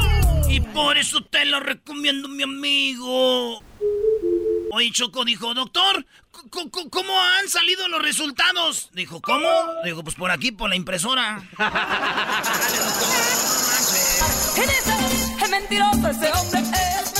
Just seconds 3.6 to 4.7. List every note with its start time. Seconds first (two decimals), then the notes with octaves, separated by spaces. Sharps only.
3.81 G#4
4.01 A4
4.22 F4
4.42 A4